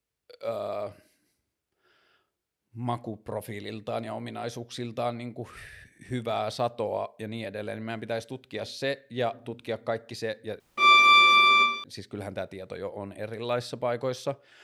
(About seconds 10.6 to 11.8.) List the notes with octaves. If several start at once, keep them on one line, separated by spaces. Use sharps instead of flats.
D6